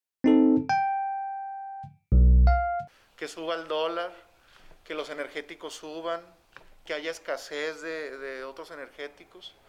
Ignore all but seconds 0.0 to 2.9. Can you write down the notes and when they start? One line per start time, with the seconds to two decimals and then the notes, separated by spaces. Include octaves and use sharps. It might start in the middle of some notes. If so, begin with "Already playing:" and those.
0.24 C4 D#4 A4
0.69 G5
2.12 B1
2.47 F5